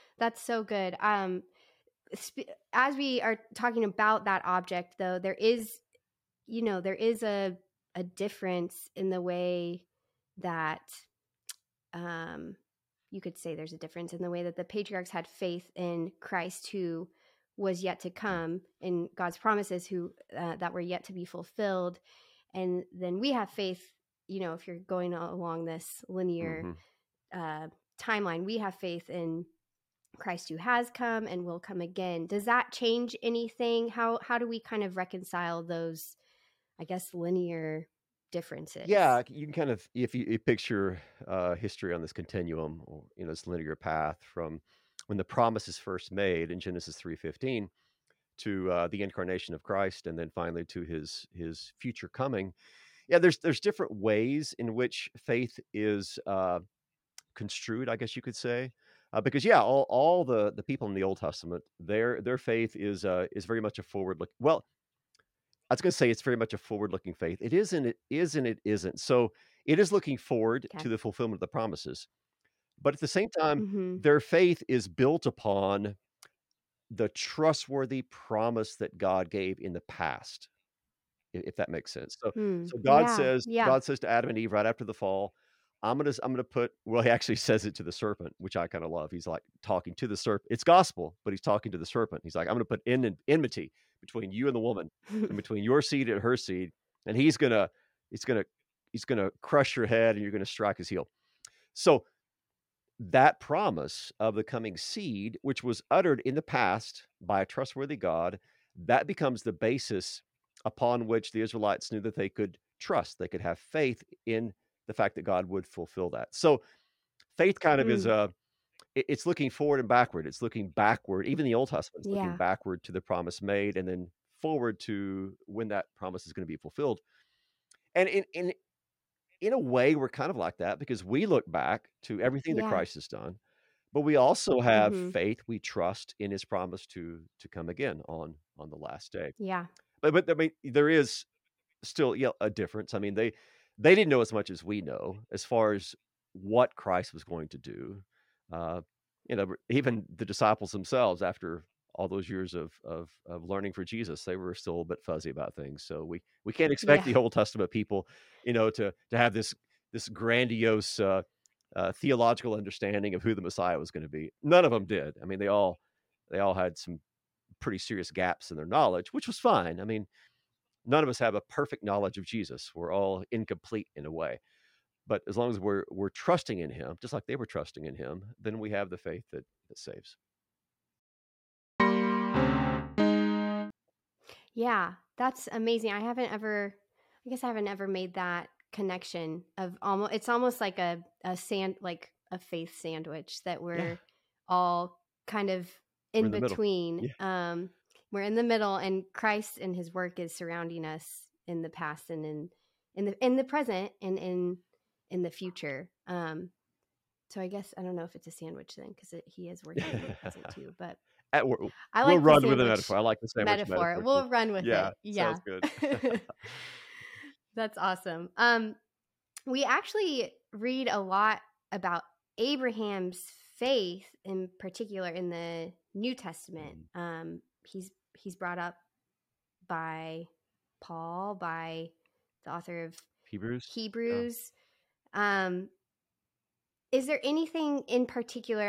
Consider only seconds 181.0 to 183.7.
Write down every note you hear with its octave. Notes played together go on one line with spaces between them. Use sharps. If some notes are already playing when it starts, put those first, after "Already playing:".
G3 A#3 B5 C6 A#6 C#7
D2 C3 C4 C#4
G#3 D#4